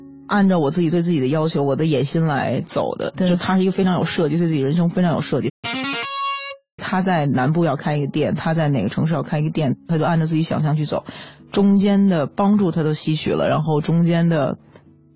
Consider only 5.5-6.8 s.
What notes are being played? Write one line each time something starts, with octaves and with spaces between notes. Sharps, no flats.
A#3
C4
C#4
A#3
C#5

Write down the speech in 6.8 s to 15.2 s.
他在南部要开一个店，他在哪个城市要开一个店，他就按照自己想象去走，中间的帮助他都吸取了，然后中间的